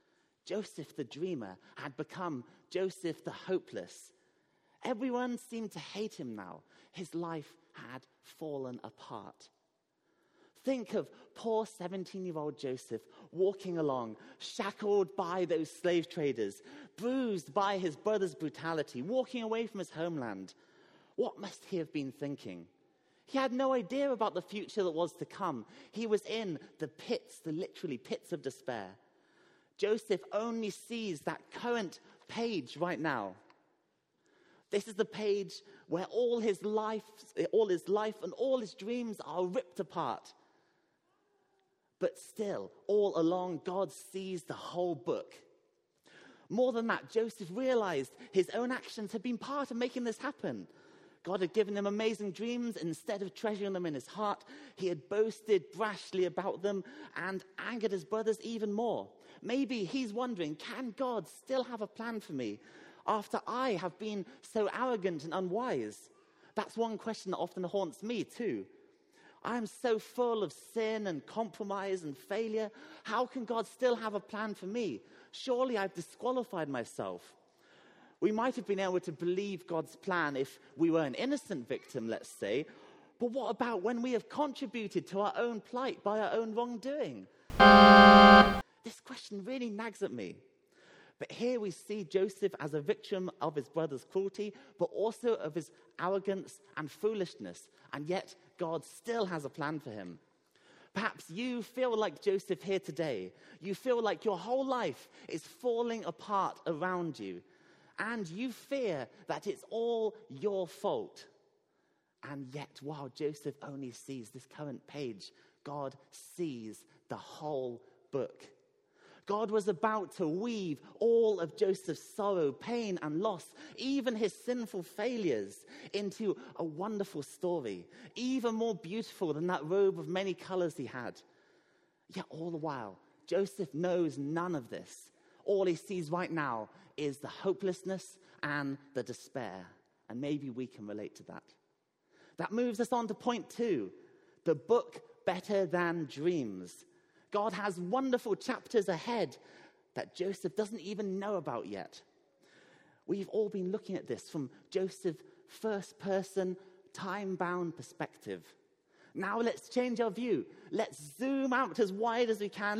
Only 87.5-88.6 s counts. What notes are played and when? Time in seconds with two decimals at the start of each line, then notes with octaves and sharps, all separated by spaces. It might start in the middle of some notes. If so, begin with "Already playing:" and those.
87.60 G3 G#3 C5 F5 G5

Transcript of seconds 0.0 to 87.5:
Joseph the dreamer had become Joseph the hopeless. Everyone seemed to hate him now. His life had fallen apart. Think of poor 17 year old Joseph walking along, shackled by those slave traders, bruised by his brother's brutality, walking away from his homeland. What must he have been thinking? He had no idea about the future that was to come. He was in the pits, the literally pits of despair. Joseph only sees that current page right now. This is the page where all his life, all his life and all his dreams are ripped apart. But still, all along, God sees the whole book. More than that, Joseph realized his own actions had been part of making this happen. God had given him amazing dreams. Instead of treasuring them in his heart, he had boasted brashly about them and angered his brothers even more. Maybe he's wondering can God still have a plan for me after I have been so arrogant and unwise? That's one question that often haunts me, too. I'm so full of sin and compromise and failure. How can God still have a plan for me? Surely I've disqualified myself. We might have been able to believe God's plan if we were an innocent victim, let's say. But what about when we have contributed to our own plight by our own wrongdoing?